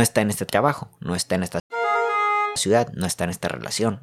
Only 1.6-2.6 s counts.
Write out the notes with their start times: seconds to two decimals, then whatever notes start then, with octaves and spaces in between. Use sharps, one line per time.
1.72 A#4 F5
1.83 G#4
1.94 A#4
2.08 G#4 G#5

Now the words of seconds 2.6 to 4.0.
ciudad, no está en esta relación,